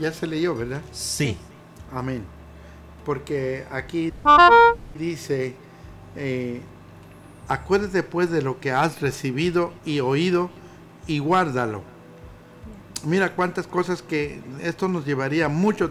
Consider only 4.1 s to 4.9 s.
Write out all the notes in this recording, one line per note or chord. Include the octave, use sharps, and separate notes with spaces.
D4
F4
A#4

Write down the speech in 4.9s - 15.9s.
dice, eh, acuérdate pues de lo que has recibido y oído y guárdalo. Mira cuántas cosas que esto nos llevaría mucho